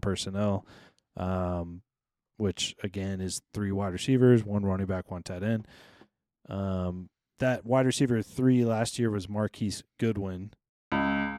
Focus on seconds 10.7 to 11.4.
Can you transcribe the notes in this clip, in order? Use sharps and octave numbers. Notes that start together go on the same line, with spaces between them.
C#2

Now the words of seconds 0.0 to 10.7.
personnel, um, which again is three wide receivers, one running back, one tight end. Um, that wide receiver three last year was Marquise Goodwin,